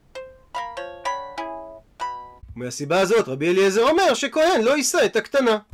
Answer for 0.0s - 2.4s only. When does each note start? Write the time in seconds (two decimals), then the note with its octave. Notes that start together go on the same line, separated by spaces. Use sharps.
0.15 C5
0.55 A#3 F5 B5
0.77 F3 C#5
1.05 D3 C#5 G5 B5
1.38 C#4 E4 G#4
2.00 B2 B5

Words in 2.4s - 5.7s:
ומהסיבה הזאת רבי אליעזר אומר שכהן לא יישא את הקטנה.